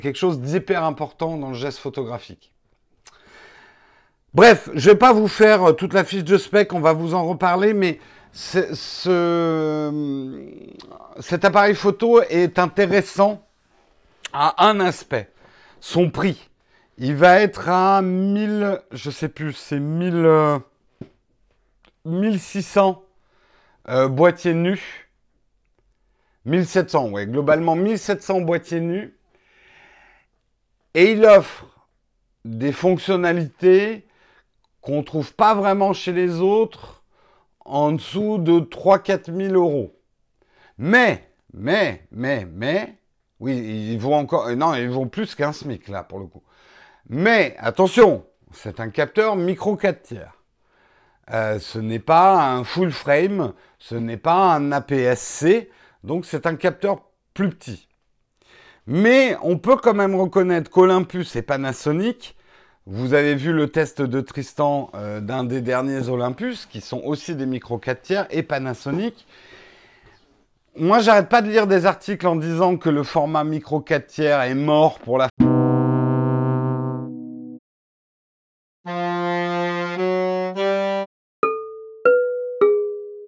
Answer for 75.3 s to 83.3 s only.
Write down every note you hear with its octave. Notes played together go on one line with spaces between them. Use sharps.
C3 B3 D#4
F3
F#3
G3
A4
B4
G#4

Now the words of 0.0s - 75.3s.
quelque chose d'hyper important dans le geste photographique. Bref, je vais pas vous faire toute la fiche de spec, on va vous en reparler, mais ce, cet appareil photo est intéressant à un aspect, son prix. Il va être à 1000, je sais plus, c'est 1000, 1600 euh, boîtiers nus. 1700, ouais, globalement 1700 boîtiers nus. Et il offre des fonctionnalités qu'on trouve pas vraiment chez les autres en dessous de 3-4 000 euros. Mais, mais, mais, mais, oui, ils vont encore, non, ils vont plus qu'un SMIC là pour le coup. Mais attention, c'est un capteur micro 4 tiers. Euh, ce n'est pas un full frame, ce n'est pas un APS-C, donc c'est un capteur plus petit. Mais on peut quand même reconnaître qu'Olympus et Panasonic vous avez vu le test de Tristan euh, d'un des derniers Olympus, qui sont aussi des micro 4 tiers, et Panasonic. Moi, j'arrête pas de lire des articles en disant que le format micro 4 tiers est mort pour la